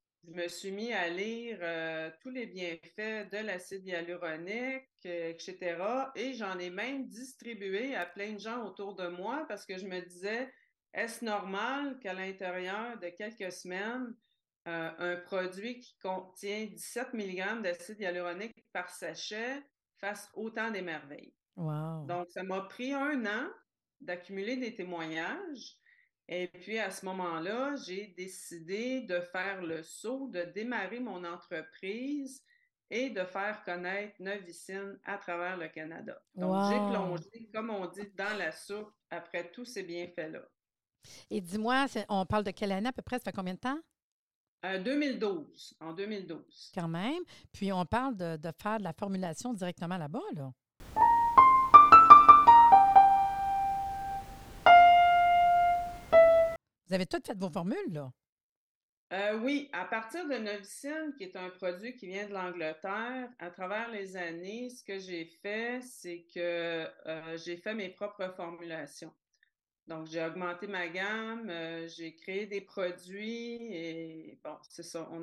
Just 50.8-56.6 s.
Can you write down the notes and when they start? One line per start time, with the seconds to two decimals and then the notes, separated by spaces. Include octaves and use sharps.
50.96 A5
51.01 A#5
51.38 C6
51.74 D6
51.92 E6
52.10 D6
52.29 D6
52.47 A#5
52.72 G5
52.96 G5
54.66 F5
56.13 E5